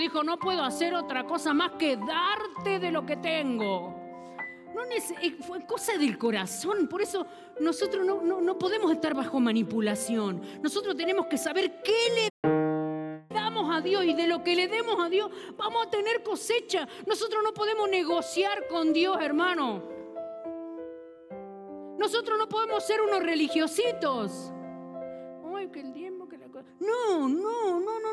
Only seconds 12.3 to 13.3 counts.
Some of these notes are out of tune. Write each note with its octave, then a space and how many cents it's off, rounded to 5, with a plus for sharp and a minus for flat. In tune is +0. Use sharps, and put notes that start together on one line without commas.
D#3 +5